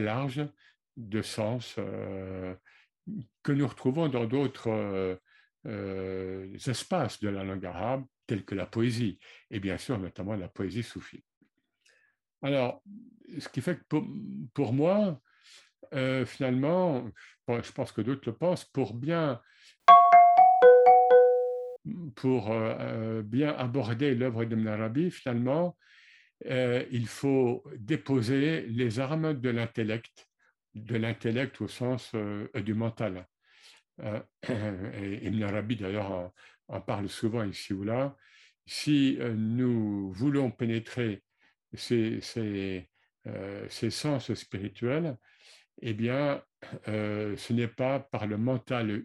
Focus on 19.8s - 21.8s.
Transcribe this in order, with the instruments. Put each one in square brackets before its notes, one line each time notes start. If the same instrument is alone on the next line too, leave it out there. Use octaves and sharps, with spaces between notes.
[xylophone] F5 C#6
F5
F#5
B4
F#5
B4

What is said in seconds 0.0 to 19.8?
large de sens que nous retrouvons dans d'autres euh, espaces de la langue arabe, tels que la poésie, et bien sûr notamment la poésie soufie. Alors, ce qui fait que pour, moi, euh, finalement, je pense que d'autres le pensent, pour bien,